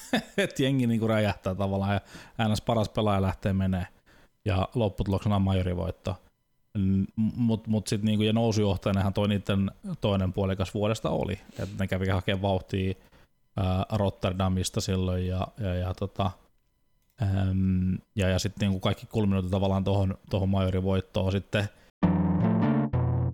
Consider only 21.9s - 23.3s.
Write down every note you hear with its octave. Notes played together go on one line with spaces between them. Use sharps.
F2 E3 F#3 D4
A2 F3 A3
C#3 A3 A#3 D4
F2 B2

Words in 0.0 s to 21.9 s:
että jengi niin kuin räjähtää tavallaan ja äänes paras pelaaja lähtee menee ja lopputuloksena majori voittaa. Mutta mut sitten niinku, ja nousujohtajanahan toi niiden toinen puolikas vuodesta oli, että ne kävi hakemaan vauhtia ää, Rotterdamista silloin ja, ja, ja, tota, ja, ja sitten niinku kaikki kulminoitu tavallaan tuohon tohon majorivoittoon sitten.